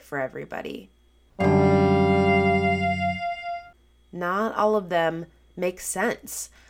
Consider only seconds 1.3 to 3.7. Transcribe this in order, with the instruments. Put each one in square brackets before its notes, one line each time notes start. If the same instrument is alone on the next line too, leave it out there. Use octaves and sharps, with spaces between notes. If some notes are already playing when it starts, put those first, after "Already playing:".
[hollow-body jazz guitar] F#2 D3 [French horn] G3 [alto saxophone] F5